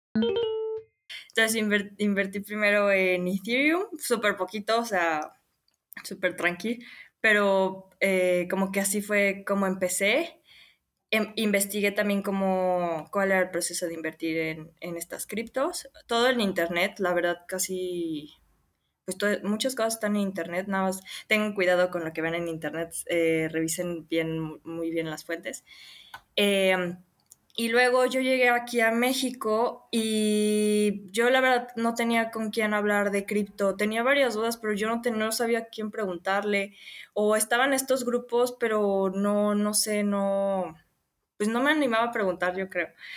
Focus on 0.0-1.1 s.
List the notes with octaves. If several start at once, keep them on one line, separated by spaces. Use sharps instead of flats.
A3
A#4
G4
A#4
A4